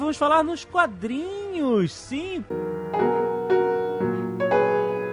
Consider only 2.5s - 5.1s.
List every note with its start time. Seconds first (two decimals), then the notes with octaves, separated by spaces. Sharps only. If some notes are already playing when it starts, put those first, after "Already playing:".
Already playing: E2 D#3 F#3 A#4
2.94 G#4
2.99 B2 F#3 F#4 A#4
3.50 F#4 A#4
4.00 A#2 F#3
4.40 C#5
4.51 G#4 B4